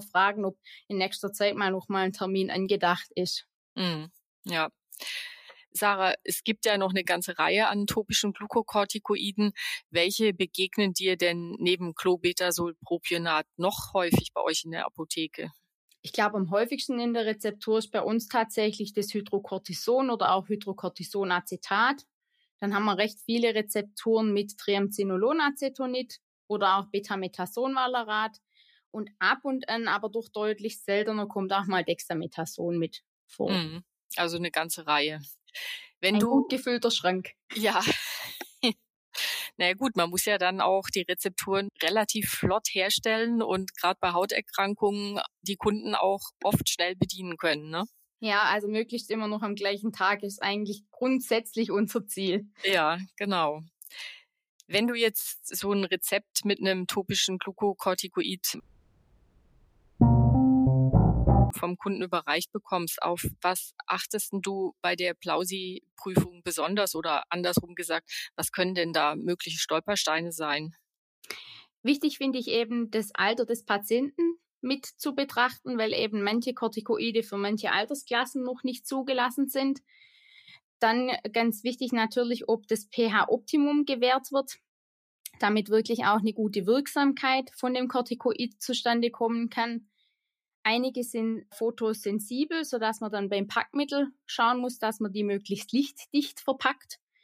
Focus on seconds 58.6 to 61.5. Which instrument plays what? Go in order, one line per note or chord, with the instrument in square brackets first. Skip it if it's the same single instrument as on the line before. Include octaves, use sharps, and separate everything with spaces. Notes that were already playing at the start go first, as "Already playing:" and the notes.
[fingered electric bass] D2 B2 A#3
C4
C3
A1 A2 D#3 F#3
A#1
C2 B2 F3 G3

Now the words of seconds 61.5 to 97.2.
vom Kunden überreicht bekommst, auf was achtest du bei der Plausi-Prüfung besonders oder andersrum gesagt, was können denn da mögliche Stolpersteine sein? Wichtig finde ich eben das Alter des Patienten mit zu betrachten, weil eben manche Kortikoide für manche Altersklassen noch nicht zugelassen sind. Dann ganz wichtig natürlich, ob das pH-Optimum gewährt wird, damit wirklich auch eine gute Wirksamkeit von dem Corticoid zustande kommen kann. Einige sind photosensibel, so dass man dann beim Packmittel schauen muss, dass man die möglichst lichtdicht verpackt,